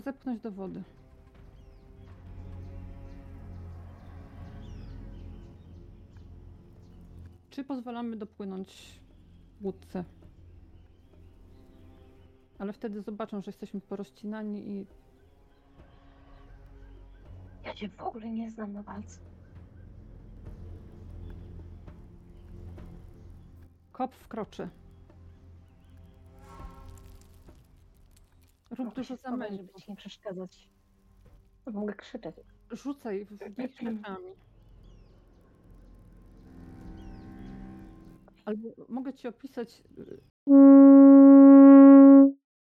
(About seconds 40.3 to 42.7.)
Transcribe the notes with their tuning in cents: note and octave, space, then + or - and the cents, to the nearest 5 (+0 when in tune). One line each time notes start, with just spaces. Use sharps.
C#4 -15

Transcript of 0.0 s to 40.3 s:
zepchnąć do wody. Czy pozwalamy dopłynąć łódce? Ale wtedy zobaczą, że jesteśmy porozcinani i Ja się w ogóle nie znam na walce. kop wkroczy. Rób Mogę dużo się schować, żeby ci nie przeszkadzać. Mogę krzyczeć. Rzucaj w w nich rzeczami. Albo mogę ci opisać, y,